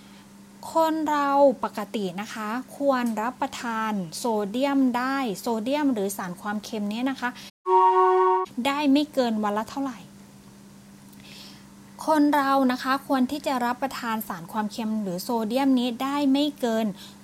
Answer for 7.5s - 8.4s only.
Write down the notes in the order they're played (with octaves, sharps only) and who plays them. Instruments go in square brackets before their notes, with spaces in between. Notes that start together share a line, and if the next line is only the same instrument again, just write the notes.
[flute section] F#4 A#5 C#6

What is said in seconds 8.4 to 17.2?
ได้ไม่เกินวันละเท่าไหร่คนเรานะคะควรที่จะรับประทานสารความเค็มหรือโซเดียมนี้ได้ไม่เกิน